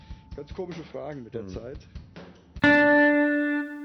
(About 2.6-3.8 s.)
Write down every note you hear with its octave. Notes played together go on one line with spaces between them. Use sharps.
D4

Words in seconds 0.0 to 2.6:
ganz komische Fragen mit der Mhm. Zeit.